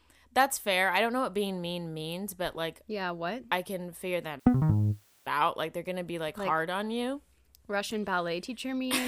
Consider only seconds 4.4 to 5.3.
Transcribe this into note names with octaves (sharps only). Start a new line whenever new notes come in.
B3
C3
D#3
G#2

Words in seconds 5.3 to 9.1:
out. Like they're gonna be like, Like- hard on you. russian ballet teacher mean